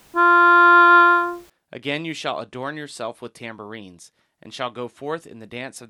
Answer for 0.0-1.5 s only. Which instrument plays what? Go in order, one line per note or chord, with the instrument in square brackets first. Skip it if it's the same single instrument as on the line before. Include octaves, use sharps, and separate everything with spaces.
[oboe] F4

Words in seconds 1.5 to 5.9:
Again you shall adorn yourself with tambourines, and shall go forth in the dance of